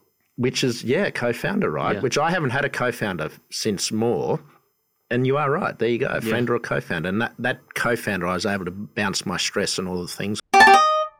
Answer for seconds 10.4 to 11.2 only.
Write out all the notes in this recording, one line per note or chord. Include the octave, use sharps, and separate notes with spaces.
G4
A5
G4
D#5